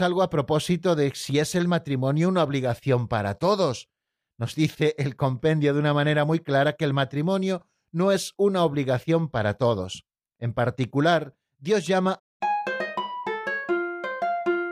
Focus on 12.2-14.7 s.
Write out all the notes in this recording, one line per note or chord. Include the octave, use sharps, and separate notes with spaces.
G#5
C5
D#5
B5
A4
C#5
F4
C5
F5
F4